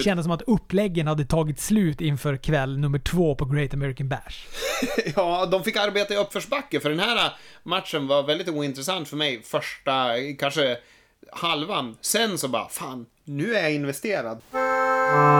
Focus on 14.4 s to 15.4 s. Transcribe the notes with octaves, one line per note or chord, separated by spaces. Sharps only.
C4 A4 C5
D3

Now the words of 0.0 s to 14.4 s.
kändes som att uppläggen hade tagit slut inför kväll nummer två på Great American Bash. Ja, de fick arbeta i uppförsbacke, för den här matchen var väldigt ointressant för mig första, kanske halvan. Sen så bara, fan, nu är jag investerad.